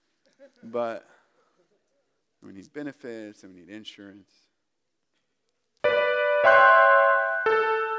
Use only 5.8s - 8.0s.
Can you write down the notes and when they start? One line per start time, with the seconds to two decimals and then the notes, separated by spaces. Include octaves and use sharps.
5.84 B4 D5
6.44 C#5 E5 G5 C6 F#6 G6
7.46 A4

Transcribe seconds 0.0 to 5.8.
But we need benefits and we need insurance.